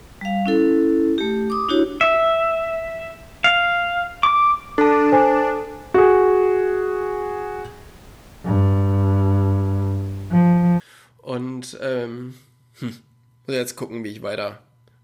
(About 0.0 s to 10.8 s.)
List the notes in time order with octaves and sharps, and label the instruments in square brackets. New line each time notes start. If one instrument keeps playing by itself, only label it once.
[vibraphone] G3 F5
C#4 E4 A4
A3 G4
D6 D#6
D4 E4 F#4 G4 C#5
[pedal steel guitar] E5
F5
D6
[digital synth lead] D4 [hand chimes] A4 A5
[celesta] C5 G#5
[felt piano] F#4 G#4
[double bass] G2
F3